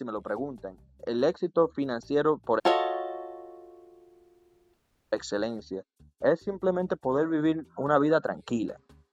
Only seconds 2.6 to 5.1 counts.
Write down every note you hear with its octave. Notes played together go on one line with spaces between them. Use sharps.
F4 F#4 A4 C#5 D#5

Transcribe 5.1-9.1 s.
excelencia es simplemente poder vivir una vida tranquila.